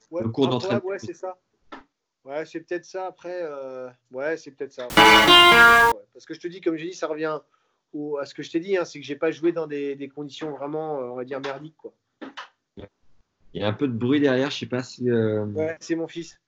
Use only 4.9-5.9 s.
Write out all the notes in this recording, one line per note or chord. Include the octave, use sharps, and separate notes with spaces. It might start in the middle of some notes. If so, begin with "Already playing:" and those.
G#2
F4
A#3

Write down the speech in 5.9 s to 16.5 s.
Ouais. Parce que je te dis, comme j'ai dit, ça revient au, à ce que je t'ai dit. Hein, c'est que j'ai pas joué dans des, des conditions vraiment, euh, on va dire, merdiques. Quoi. Il y a un peu de bruit derrière, je sais pas si. Euh... Ouais, c'est mon fils.